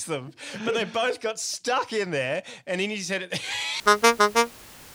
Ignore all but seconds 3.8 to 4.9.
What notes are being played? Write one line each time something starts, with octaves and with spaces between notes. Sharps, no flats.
G#3
A#3
G#3
A#3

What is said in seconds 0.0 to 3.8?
them. But they both got stuck in there, and then he said,